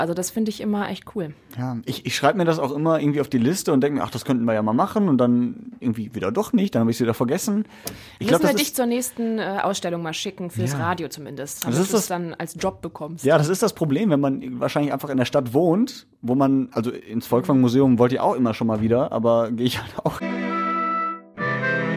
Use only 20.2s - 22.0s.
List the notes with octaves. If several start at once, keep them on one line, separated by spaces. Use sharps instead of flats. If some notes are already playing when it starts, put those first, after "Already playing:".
Already playing: G3 B3 E4
E5
C3 E3 G#3 D5
C5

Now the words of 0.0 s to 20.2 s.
Also, das finde ich immer echt cool. Ja, ich, ich schreibe mir das auch immer irgendwie auf die Liste und denke mir, ach, das könnten wir ja mal machen und dann irgendwie wieder doch nicht, dann habe ich es wieder vergessen. Ich glaube, wir dich zur nächsten äh, Ausstellung mal schicken, fürs ja. Radio zumindest, damit du es dann als Job bekommst. Ja, das ist das Problem, wenn man wahrscheinlich einfach in der Stadt wohnt, wo man, also ins Volkwang-Museum wollte ich auch immer schon mal wieder, aber gehe ich halt auch